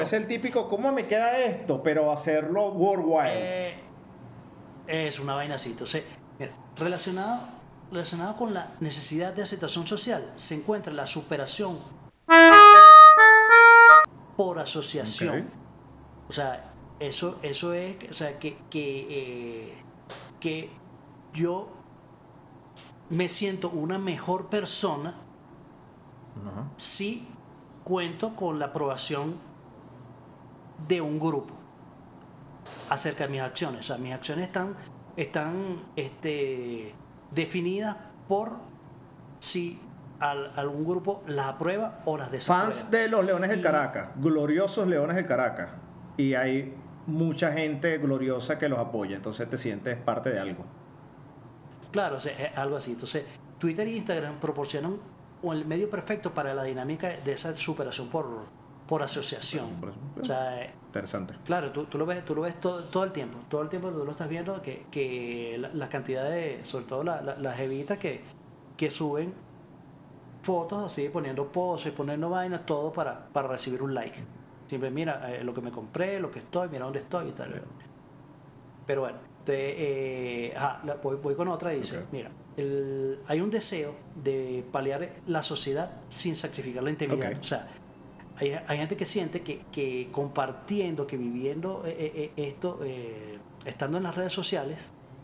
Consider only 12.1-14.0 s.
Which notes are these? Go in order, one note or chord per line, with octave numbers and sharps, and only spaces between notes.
E4
G#4
D#5
A4
A#4
D#5